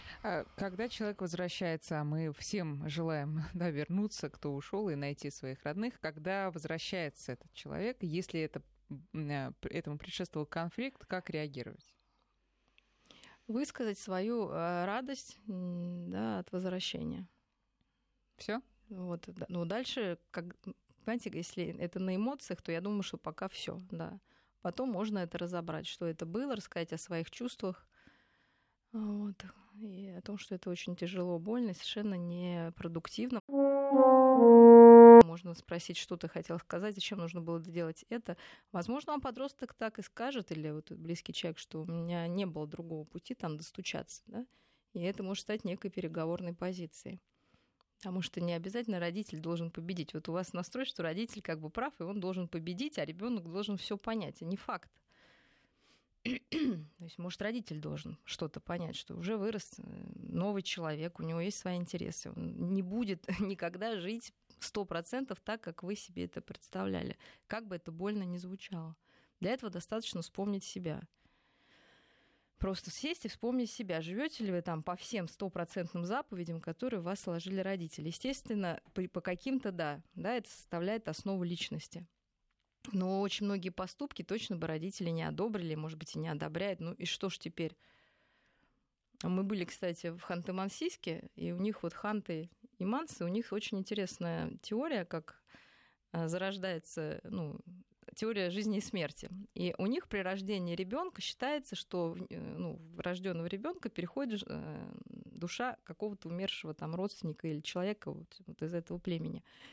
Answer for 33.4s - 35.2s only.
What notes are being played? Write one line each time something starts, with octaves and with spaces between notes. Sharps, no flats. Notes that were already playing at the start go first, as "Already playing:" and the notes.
C#4
C4
A#3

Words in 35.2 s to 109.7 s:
Можно спросить, что ты хотел сказать, зачем нужно было делать это. Возможно, он подросток так и скажет, или вот близкий человек, что у меня не было другого пути там достучаться. Да? И это может стать некой переговорной позицией. Потому что не обязательно родитель должен победить. Вот у вас настрой, что родитель как бы прав, и он должен победить, а ребенок должен все понять. Это не факт. То есть, может, родитель должен что-то понять, что уже вырос э, новый человек, у него есть свои интересы. Он не будет никогда жить сто процентов так, как вы себе это представляли. Как бы это больно ни звучало. Для этого достаточно вспомнить себя. Просто сесть и вспомнить себя. Живете ли вы там по всем стопроцентным заповедям, которые вас сложили родители? Естественно, по каким-то да, да, это составляет основу личности. Но очень многие поступки точно бы родители не одобрили, может быть, и не одобряют. Ну и что ж теперь? Мы были, кстати, в Ханты-Мансийске, и у них вот ханты и мансы, у них очень интересная теория, как э, зарождается ну, теория жизни и смерти. И у них при рождении ребенка считается, что э, ну, в рожденного ребенка переходит э, душа какого-то умершего там родственника или человека вот, вот из этого племени.